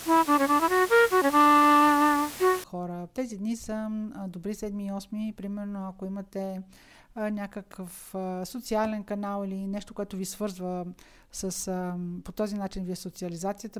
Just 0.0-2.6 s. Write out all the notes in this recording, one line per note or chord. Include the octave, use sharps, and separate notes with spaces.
E4
D4
C#4
D4
E4
F#4
A#4
F#4
C#4
D4
F#4